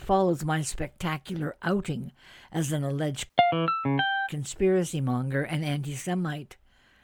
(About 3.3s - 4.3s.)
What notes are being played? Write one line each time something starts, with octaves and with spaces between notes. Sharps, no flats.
F5
E3
E6
C#3
G5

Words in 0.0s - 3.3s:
follows my spectacular outing as an alleged